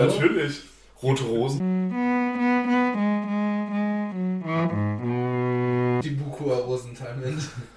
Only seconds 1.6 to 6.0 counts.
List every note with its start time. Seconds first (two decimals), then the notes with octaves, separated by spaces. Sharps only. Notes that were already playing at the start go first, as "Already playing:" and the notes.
Already playing: F#3
1.95 B3
2.39 B3
2.69 B3
2.98 G#3
3.28 G#3
3.72 G#3
4.15 F#3
4.45 E3
4.75 G#2
5.04 B2